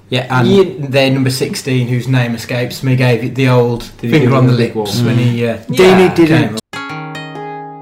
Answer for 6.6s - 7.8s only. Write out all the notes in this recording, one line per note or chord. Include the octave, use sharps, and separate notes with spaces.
C#4 G#4 A5
D#3
D#5
G#4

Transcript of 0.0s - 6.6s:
Yeah, and Ye- their number 16, whose name escapes me, gave it the old Did finger on the the big lips one? when he. Uh, Deeney Yeah, didn't came up.